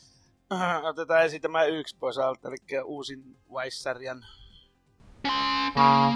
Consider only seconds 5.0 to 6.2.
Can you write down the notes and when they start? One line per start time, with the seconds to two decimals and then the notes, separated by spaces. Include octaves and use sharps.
5.25 C#4 C6
5.77 C#3 A#3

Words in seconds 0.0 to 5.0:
Äh, Otetaan ensin tämä yksi pois alta, eli uusin Vice-sarjan